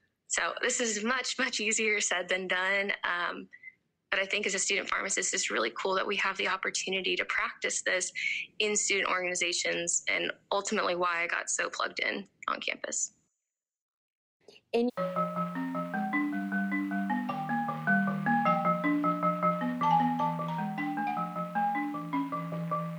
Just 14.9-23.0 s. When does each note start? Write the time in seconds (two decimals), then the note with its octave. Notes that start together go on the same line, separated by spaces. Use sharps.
14.97 F3 C#5
15.16 F3
15.36 F3
15.55 C4
15.75 F3
15.94 G#3
16.13 D4
16.33 G3
16.52 G3
16.72 D4
16.91 G3
17.10 B3
17.29 D#3 G5
17.49 A#3
17.68 D#3
17.87 G3
18.07 D#3
18.26 A#3
18.45 F3 G5
18.65 F3
18.84 D4
19.04 F3
19.23 F3
19.43 F3
19.61 B3
19.81 E3 A5
19.91 G#5
20.00 B3
20.19 E3 A5
20.39 E3
20.48 A#5
20.58 G#3
20.78 D4 G5
20.97 A3
21.07 F#5
21.17 F3
21.36 F3
21.55 A3
21.75 D4
21.94 E3
22.13 C#4
22.32 E3
22.52 E3
22.71 E3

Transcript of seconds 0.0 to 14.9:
So this is much, much easier said than done. Um, but I think as a student pharmacist, it's really cool that we have the opportunity to practice this in student organizations and ultimately why I got so plugged in on campus. In